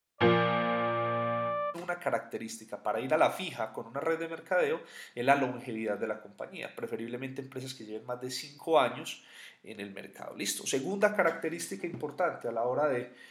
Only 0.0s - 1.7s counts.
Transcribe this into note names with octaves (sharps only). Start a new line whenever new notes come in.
A#2 F3 A#3 D5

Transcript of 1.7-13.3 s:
una característica para ir a la fija con una red de mercadeo es la longevidad de la compañía, preferiblemente empresas que lleven más de 5 años en el mercado. Listo. Segunda característica importante a la hora de